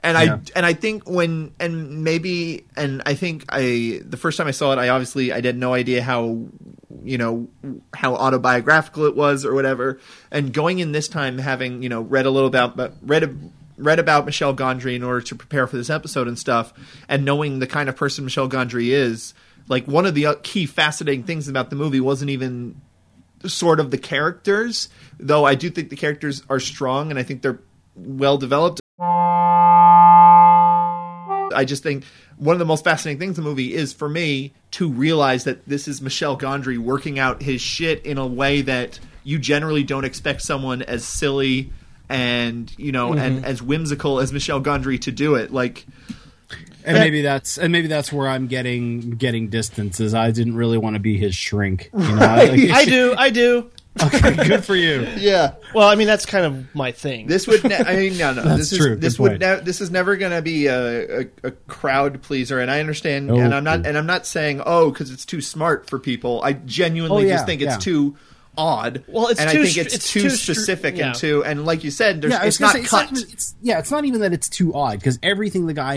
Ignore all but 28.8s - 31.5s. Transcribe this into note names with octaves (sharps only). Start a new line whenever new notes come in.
F3
G4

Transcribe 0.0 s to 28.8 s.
And Yeah. I and I think when and maybe and I think I the first time I saw it, I obviously I had no idea how you know how autobiographical it was or whatever. And going in this time, having you know read a little about but read a, read about Michel Gondry in order to prepare for this episode and stuff, and knowing the kind of person Michel Gondry is, like one of the uh, key fascinating things about the movie wasn't even sort of the characters, though I do think the characters are strong and I think they're well developed.